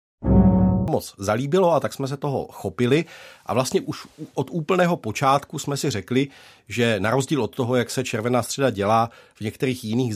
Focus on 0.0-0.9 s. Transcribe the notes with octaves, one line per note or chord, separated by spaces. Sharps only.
G1 C2 A2 F#3